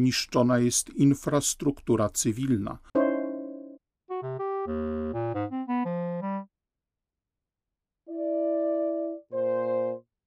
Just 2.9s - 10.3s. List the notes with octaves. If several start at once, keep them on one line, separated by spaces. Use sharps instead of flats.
C#4 D#4 E4 C5 C#5
F#4
C3
G4
D#2
A#2
G#2
C4
B3
F3
G3
E4 D5
A#2 C5